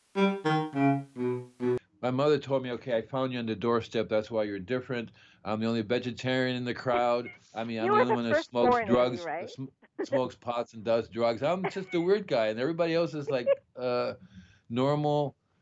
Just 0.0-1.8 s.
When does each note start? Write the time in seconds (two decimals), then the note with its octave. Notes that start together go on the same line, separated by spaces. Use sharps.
0.16 G3
0.45 D#3
0.74 C#3
1.17 B2
1.61 B2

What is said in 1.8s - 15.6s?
my mother told me, "Okay, I found you on the doorstep. That's why you're different. I'm the only vegetarian in the crowd. I mean, I'm the only the one that smokes drugs, right? sm- smokes pots, and does drugs. I'm just the weird guy, and everybody else is like uh, normal,